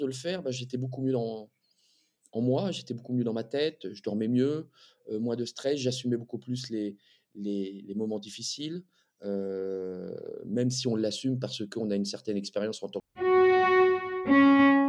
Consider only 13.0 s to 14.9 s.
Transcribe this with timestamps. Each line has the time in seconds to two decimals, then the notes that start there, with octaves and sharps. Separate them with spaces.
13.19 F#4
14.28 C#4